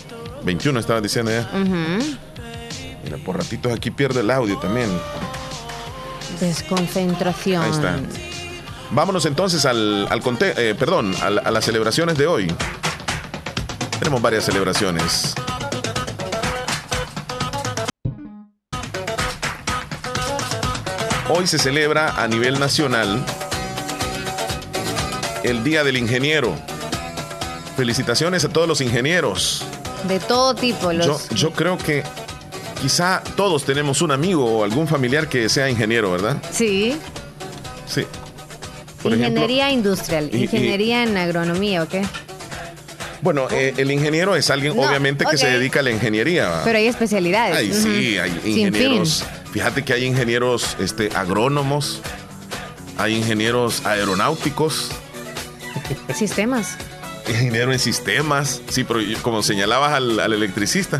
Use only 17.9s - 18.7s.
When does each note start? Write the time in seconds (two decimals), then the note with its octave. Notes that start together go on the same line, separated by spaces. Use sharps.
18.05 B2
18.11 G#3
18.18 D4
18.25 G#3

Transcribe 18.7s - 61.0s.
Hoy se celebra a nivel nacional el Día del Ingeniero. Felicitaciones a todos los ingenieros. De todo tipo. Los... Yo, creo que quizá todos tenemos un amigo o algún familiar que sea ingeniero, ¿verdad? Sí. Sí. ingeniería industrial, ingeniería en agronomía, ¿o qué? Bueno, eh, el ingeniero es alguien, obviamente, que se dedica a la ingeniería. Pero hay especialidades. Ay, sí, hay ingenieros. Fíjate que hay ingenieros este, agrónomos, hay ingenieros aeronáuticos. Sistemas. Ingeniero en sistemas, sí, pero como señalabas al, electricista.